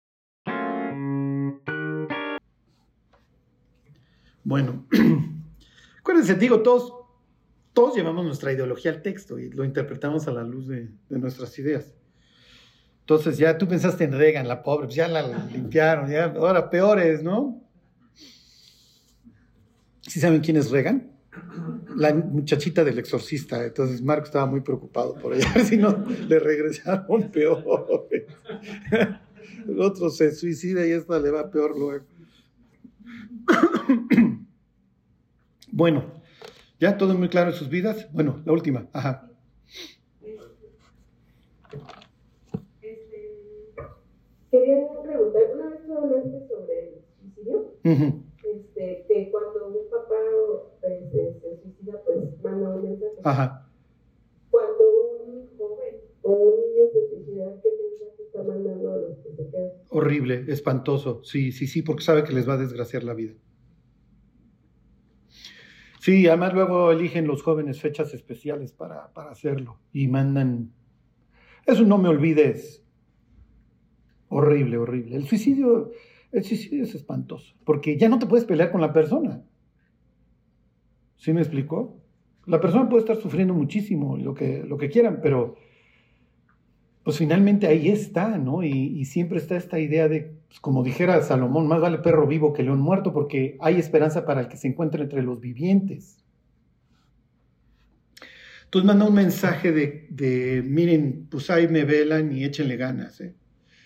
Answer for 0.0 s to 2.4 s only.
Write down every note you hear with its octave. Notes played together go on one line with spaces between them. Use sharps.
F#3 A3 A#3 C#4 F4
C#3
D#3 G4 A#4 F#6
D4 D#4 G4 A#4 C#5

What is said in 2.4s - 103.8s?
Bueno, acuérdense, digo, todos, todos llevamos nuestra ideología al texto y lo interpretamos a la luz de, nuestras ideas. Entonces ya tú pensaste en Reagan, la pobre, pues ya la limpiaron, ya, ahora peores, ¿no? ¿Sí saben quién es Reagan? la muchachita del exorcista. Entonces Marco estaba muy preocupado por ella, a ver si no le regresaron peor. El otro se suicida y esta le va peor luego. Bueno, ya todo muy claro en sus vidas. Bueno, la última. Ajá. quería preguntar, una vez tú hablaste sobre el suicidio, Espantoso, sí, sí, sí, porque sabe que les va a desgraciar la vida. Sí, además luego eligen los jóvenes fechas especiales para, para hacerlo y mandan... Eso no me olvides. Horrible, horrible. El suicidio, el suicidio es espantoso, porque ya no te puedes pelear con la persona. ¿Sí me explicó? La persona puede estar sufriendo muchísimo, lo que, lo que quieran, pero pues finalmente ahí está, ¿no? Y, siempre está esta idea de, pues, como dijera Salomón, más vale perro vivo que león muerto, porque hay esperanza para el que se encuentra entre los vivientes. Entonces manda un mensaje de, miren, pues ahí me velan y échenle ganas, ¿eh?